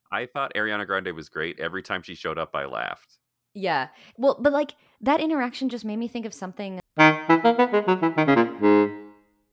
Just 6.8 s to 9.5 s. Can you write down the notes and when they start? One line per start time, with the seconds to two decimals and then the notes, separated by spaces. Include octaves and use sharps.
6.99 D#3
7.29 E3
7.44 A#3
7.58 B3
7.73 G#3
7.88 F#3
8.02 E3
8.17 D#3
8.27 C#3
8.36 A#2
8.61 G#2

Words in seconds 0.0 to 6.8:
I thought Ariana Grande was great. Every time she showed up, I laughed. Yeah. Well, but like that interaction just made me think of something.